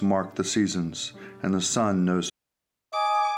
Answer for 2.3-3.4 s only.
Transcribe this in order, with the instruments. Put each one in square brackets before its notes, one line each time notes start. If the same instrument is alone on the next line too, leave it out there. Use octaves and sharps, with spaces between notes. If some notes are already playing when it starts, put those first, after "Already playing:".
[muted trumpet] D#5 [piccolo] G#5 [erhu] D6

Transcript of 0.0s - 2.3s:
mark the seasons, and the sun knows